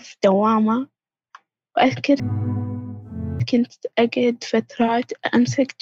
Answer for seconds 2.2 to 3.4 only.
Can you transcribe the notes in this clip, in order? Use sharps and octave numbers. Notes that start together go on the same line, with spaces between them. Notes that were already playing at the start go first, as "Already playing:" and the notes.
Already playing: G#2 B2 B3
F2 A2 C#3 A3